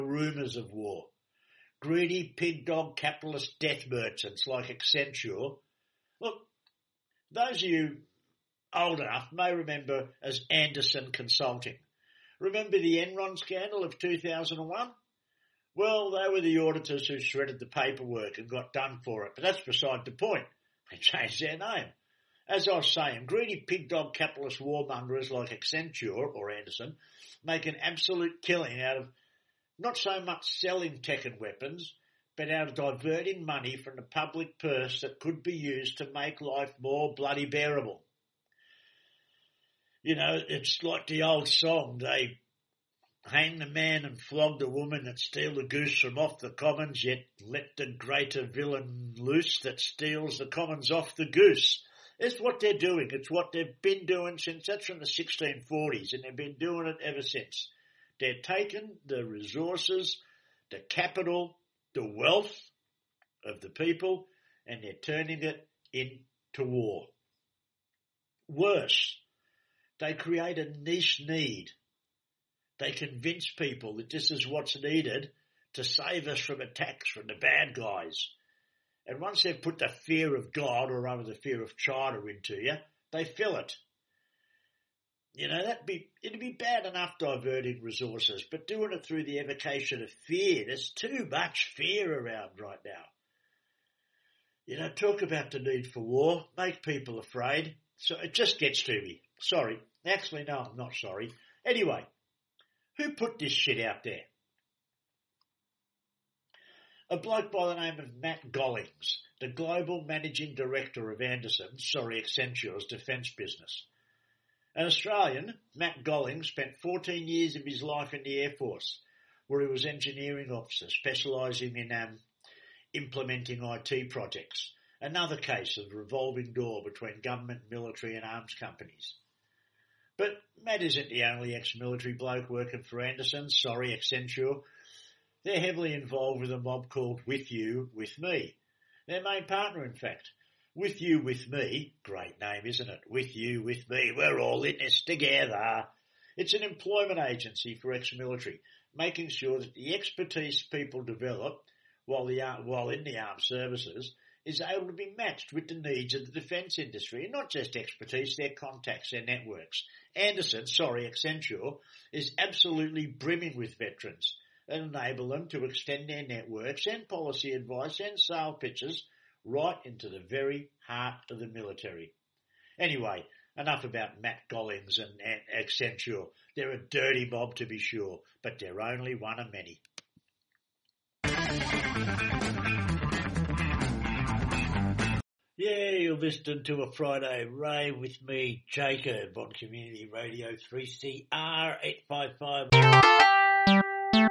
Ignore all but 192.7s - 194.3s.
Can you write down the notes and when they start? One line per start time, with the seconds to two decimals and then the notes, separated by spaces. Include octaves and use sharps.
192.72 C3 A#4
192.82 A4
192.93 G4
193.03 F4 A4
193.20 G4
193.67 G3
194.13 A3